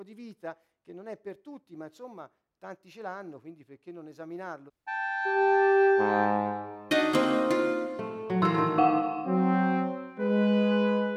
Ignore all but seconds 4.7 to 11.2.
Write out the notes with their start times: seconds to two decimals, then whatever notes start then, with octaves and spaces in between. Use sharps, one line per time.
4.87 G5 A5
5.26 G4
5.99 G#2
6.91 D4 D#4 F#4 D#5
7.13 A#3 C4
7.51 F4
7.99 A3
8.30 F#3
8.42 E3 A#3 C6 E6
8.54 D#3 A3
8.78 D#4 F5 F#5
9.25 F#3 C4
10.19 G#3 B4